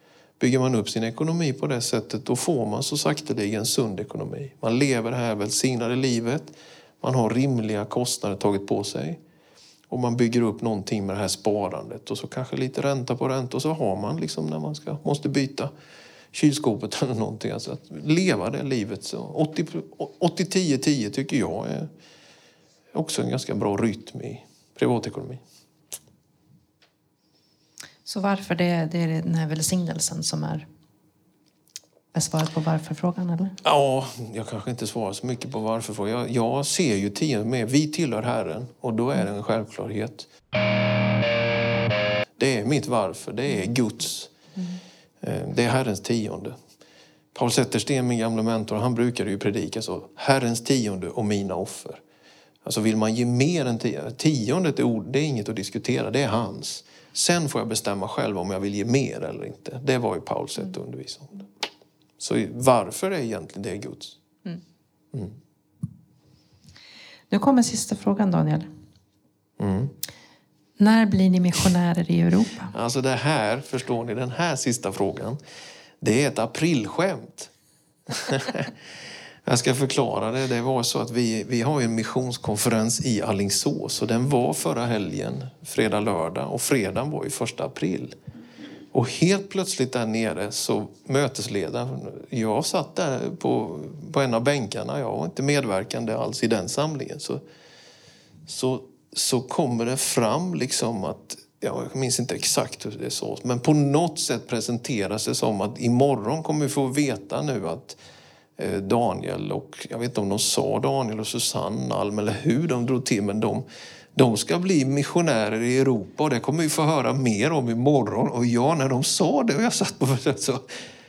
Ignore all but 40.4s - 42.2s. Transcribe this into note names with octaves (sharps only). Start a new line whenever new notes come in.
A#2 G3 D#5
A#4 D5
C5 D#5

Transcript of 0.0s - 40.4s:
Bygger man upp sin ekonomi på det sättet då får man så sakteliga en sund ekonomi. Man lever det här välsignade livet. Man har rimliga kostnader tagit på sig. Och man bygger upp någonting med det här sparandet och så kanske lite ränta på ränta och så har man liksom när man ska, måste byta kylskåpet eller någonting. Alltså att leva det livet. 80-10-10 tycker jag är också en ganska bra rytm i privatekonomi. Så varför det, det är den här välsignelsen som är svaret på varför-frågan eller? Ja, jag kanske inte svarar så mycket på varför. Jag, jag ser ju tionde med, vi tillhör Herren och då är det en självklarhet.